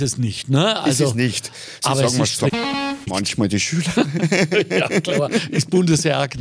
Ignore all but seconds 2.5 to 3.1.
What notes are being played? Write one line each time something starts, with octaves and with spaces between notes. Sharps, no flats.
A#3
C#4
C#4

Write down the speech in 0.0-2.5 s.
es nicht. Ne? Also, ist es nicht. Sie aber sagen es zwar